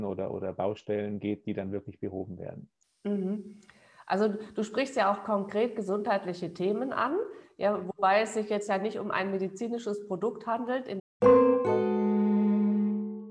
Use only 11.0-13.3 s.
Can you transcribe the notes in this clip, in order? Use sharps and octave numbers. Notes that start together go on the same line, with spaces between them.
A#3 C4 B4 C5 C6
G#3 F#4 A4 D#5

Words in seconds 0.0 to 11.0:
oder, oder Baustellen geht, die dann wirklich behoben werden. Mhm. Also du sprichst ja auch konkret gesundheitliche Themen an, ja, wobei es sich jetzt ja nicht um ein medizinisches Produkt handelt in